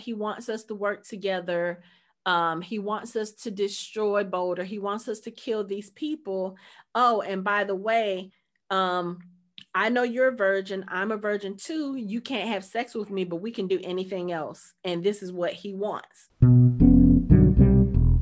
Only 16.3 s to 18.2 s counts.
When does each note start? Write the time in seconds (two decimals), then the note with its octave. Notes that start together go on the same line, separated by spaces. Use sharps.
16.42 B2
16.80 F1 F2 B3 C#4
17.30 B1 G2 D3 F#3
17.57 B1 C3 G3
17.94 E1